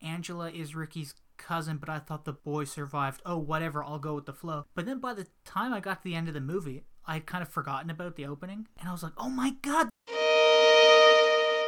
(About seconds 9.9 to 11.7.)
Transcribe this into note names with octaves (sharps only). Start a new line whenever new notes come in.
A#4 D#5